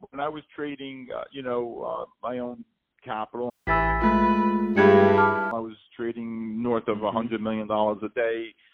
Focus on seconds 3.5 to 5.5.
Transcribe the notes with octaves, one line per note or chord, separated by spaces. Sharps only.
A1 E3 E6 A6 B6
G#3 A3 F4 B4
G2 E4 G#4 G#6 C#7
A5 D6 F6